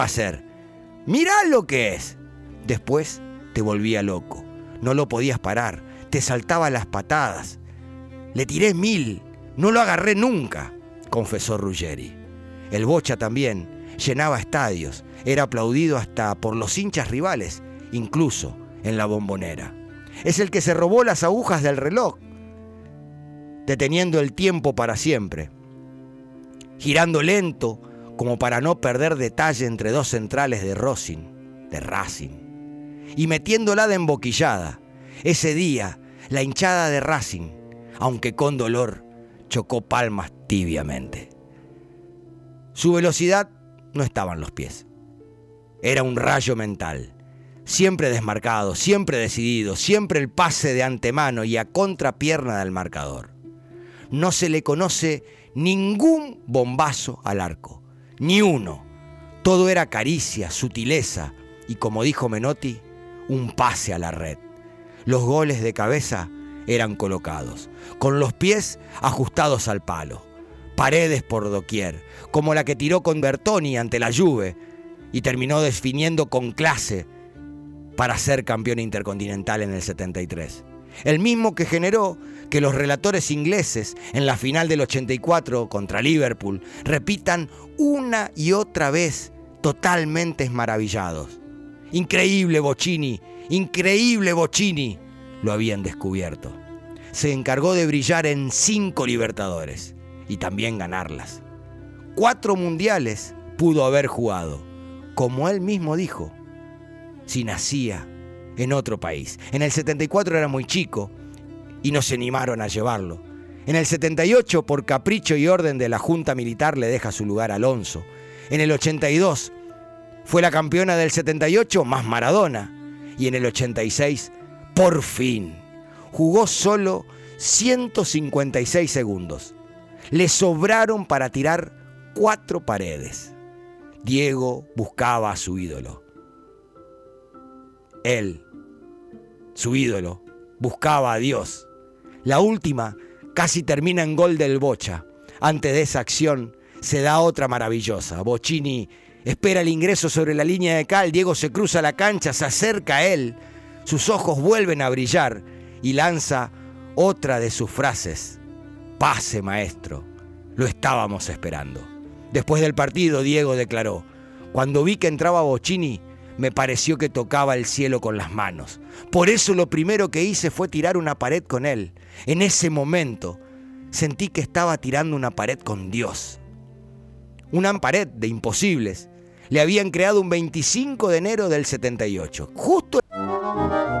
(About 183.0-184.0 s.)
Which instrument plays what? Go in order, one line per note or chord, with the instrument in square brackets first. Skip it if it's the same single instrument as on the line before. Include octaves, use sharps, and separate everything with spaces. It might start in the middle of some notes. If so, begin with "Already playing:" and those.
[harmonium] G2 E5
G3 F#4
G#3 F#4
E2 C#3 G3 D#4 G#4
D#4 G4 G#4 A#4 D5
D2 B2 F5